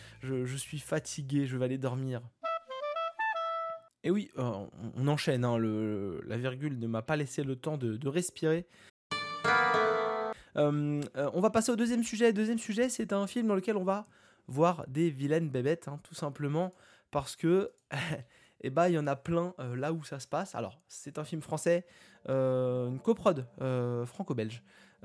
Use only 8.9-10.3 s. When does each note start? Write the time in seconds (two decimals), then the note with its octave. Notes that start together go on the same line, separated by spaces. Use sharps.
9.11 D5
9.44 A#3 B3
9.74 A3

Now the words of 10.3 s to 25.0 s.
on va passer au deuxième sujet. Le deuxième sujet, c'est un film dans lequel on va voir des vilaines bébêtes, hein, tout simplement parce que et eh bah ben, il y en a plein euh, là où ça se passe. Alors, c'est un film français, euh, une coprode euh, franco-belge,